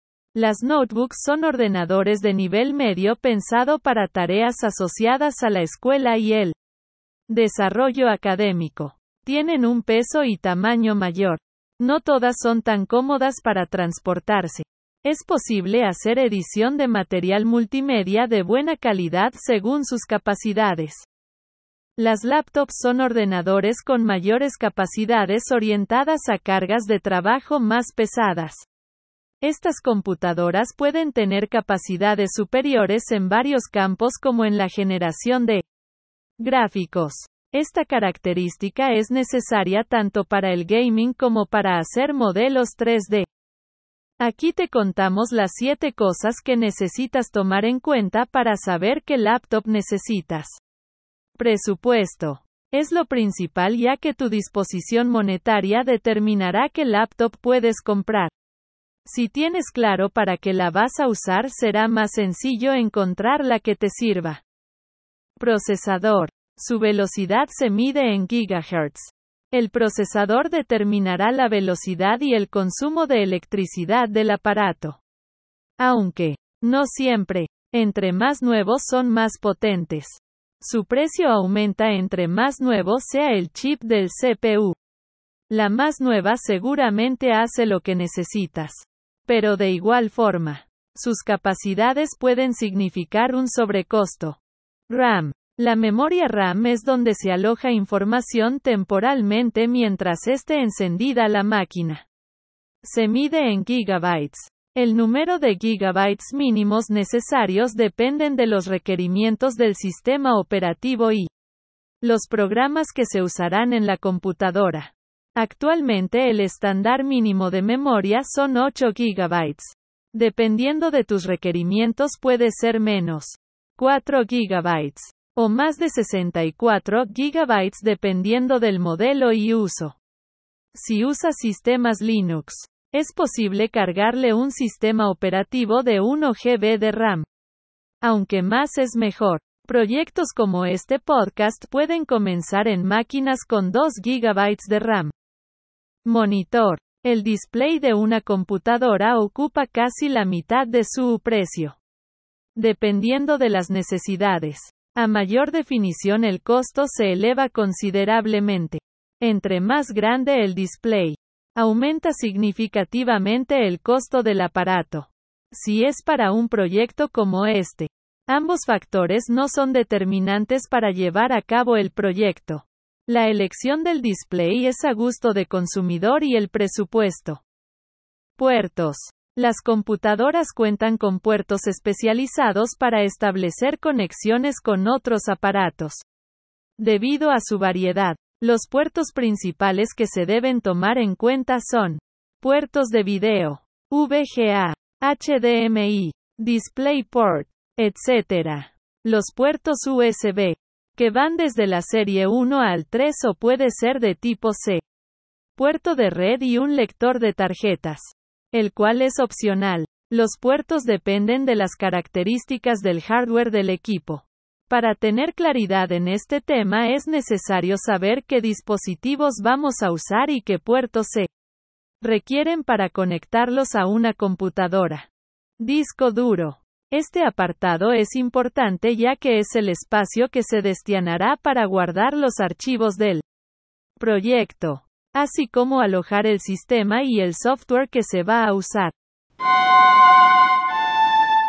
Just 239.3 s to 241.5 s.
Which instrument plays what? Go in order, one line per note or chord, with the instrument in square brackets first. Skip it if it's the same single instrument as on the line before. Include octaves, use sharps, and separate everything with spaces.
[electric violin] F#5 C6
A5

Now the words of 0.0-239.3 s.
Las notebooks son ordenadores de nivel medio pensado para tareas asociadas a la escuela y el Desarrollo académico. Tienen un peso y tamaño mayor. No todas son tan cómodas para transportarse. Es posible hacer edición de material multimedia de buena calidad según sus capacidades. Las laptops son ordenadores con mayores capacidades orientadas a cargas de trabajo más pesadas. Estas computadoras pueden tener capacidades superiores en varios campos como en la generación de Gráficos. Esta característica es necesaria tanto para el gaming como para hacer modelos 3D. Aquí te contamos las 7 cosas que necesitas tomar en cuenta para saber qué laptop necesitas. Presupuesto. Es lo principal ya que tu disposición monetaria determinará qué laptop puedes comprar. Si tienes claro para qué la vas a usar será más sencillo encontrar la que te sirva. Procesador. Su velocidad se mide en gigahertz. El procesador determinará la velocidad y el consumo de electricidad del aparato. Aunque, no siempre, entre más nuevos son más potentes. Su precio aumenta entre más nuevo sea el chip del CPU. La más nueva seguramente hace lo que necesitas. Pero de igual forma, sus capacidades pueden significar un sobrecosto. RAM. La memoria RAM es donde se aloja información temporalmente mientras esté encendida la máquina. Se mide en gigabytes. El número de gigabytes mínimos necesarios dependen de los requerimientos del sistema operativo y los programas que se usarán en la computadora. Actualmente el estándar mínimo de memoria son 8 gigabytes. Dependiendo de tus requerimientos puede ser menos. 4 GB o más de 64 GB dependiendo del modelo y uso. Si usa sistemas Linux, es posible cargarle un sistema operativo de 1 GB de RAM. Aunque más es mejor. Proyectos como este podcast pueden comenzar en máquinas con 2 GB de RAM. Monitor. El display de una computadora ocupa casi la mitad de su precio dependiendo de las necesidades. A mayor definición el costo se eleva considerablemente. Entre más grande el display, aumenta significativamente el costo del aparato. Si es para un proyecto como este, ambos factores no son determinantes para llevar a cabo el proyecto. La elección del display es a gusto de consumidor y el presupuesto. Puertos. Las computadoras cuentan con puertos especializados para establecer conexiones con otros aparatos. Debido a su variedad, los puertos principales que se deben tomar en cuenta son puertos de video, VGA, HDMI, DisplayPort, etc. Los puertos USB, que van desde la serie 1 al 3 o puede ser de tipo C. Puerto de red y un lector de tarjetas el cual es opcional. Los puertos dependen de las características del hardware del equipo. Para tener claridad en este tema es necesario saber qué dispositivos vamos a usar y qué puertos se requieren para conectarlos a una computadora. Disco duro. Este apartado es importante ya que es el espacio que se destinará para guardar los archivos del proyecto así como alojar el sistema y el software que se va a usar.